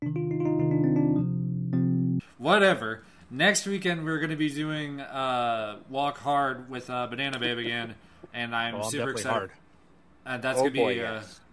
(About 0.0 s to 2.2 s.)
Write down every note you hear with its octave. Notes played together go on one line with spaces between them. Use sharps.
C3 D#3 D4
F4
D#4
F4
D#4
C3 D#3 D#4
D4
C4
D4
C3 F3
C3 F3 C4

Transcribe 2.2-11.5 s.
Whatever. Next weekend we're going to be doing uh, Walk Hard with uh, Banana Babe again, and I'm Oh, I'm super excited. hard. Uh, that's Oh, going to boy, be a, yes.